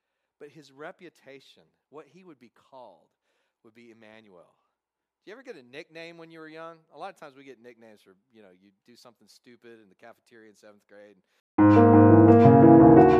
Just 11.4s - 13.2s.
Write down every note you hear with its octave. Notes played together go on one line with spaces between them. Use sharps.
G#2
A#3
G#2
E3
A#3
C#3
E3
D#2
F#4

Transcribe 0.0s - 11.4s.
But his reputation, what he would be called, would be Emmanuel. Do you ever get a nickname when you were young? A lot of times we get nicknames for, you know, you do something stupid in the cafeteria in seventh grade